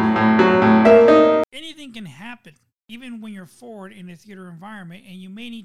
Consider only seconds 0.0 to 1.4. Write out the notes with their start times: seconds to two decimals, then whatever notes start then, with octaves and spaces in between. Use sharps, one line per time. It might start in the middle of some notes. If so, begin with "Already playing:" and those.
Already playing: A2 F#3
0.16 A2
0.39 F#3
0.62 A2
0.85 A#3 E5
1.08 D#4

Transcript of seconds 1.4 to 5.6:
Anything can happen, even when you're forward in a theater environment, and you may need